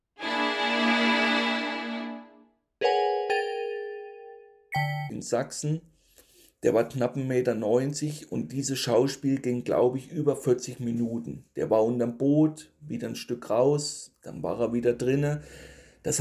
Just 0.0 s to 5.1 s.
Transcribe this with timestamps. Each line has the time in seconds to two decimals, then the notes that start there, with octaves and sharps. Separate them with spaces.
0.21 A#3 D4 E4 G#4
2.81 G#4 A#4 B4 C#5 F#5 G#5
3.30 G#4 A#4 G5 A6 D#7
4.72 D3 G5 B6 C#7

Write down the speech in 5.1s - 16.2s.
in Sachsen. Der war knapp 1,90 Meter und dieses Schauspiel ging, glaube ich, über 40 Minuten. Der war unterm Boot, wieder ein Stück raus, dann war er wieder drinne. Das